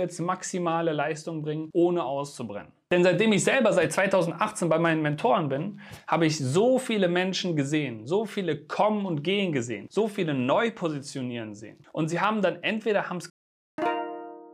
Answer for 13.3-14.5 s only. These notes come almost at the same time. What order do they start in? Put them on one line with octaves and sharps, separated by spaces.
D#4 F4 A#4